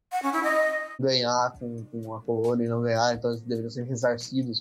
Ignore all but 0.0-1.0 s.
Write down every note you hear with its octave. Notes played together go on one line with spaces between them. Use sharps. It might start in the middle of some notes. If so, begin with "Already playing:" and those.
F#5
C#4
E4
D#5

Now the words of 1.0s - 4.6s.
ganhar com, com a colônia e não ganhar, então eles deveriam ser ressarcidos